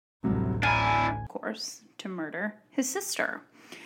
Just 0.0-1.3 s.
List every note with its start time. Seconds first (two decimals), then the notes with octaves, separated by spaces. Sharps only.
0.24 A1 D2 C3 F#3 G3
0.63 D4 E4 G#5 A#5 F6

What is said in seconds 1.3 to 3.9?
course, to murder his sister.